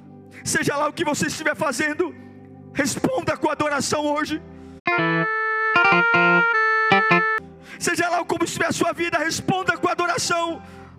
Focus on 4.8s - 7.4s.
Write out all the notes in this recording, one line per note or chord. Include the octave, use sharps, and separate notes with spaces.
F4 A#4
E3 E4 A4
F4 A#4
G4
F3 F4
F3 F4
A4
G3 G4 A4
F3 F4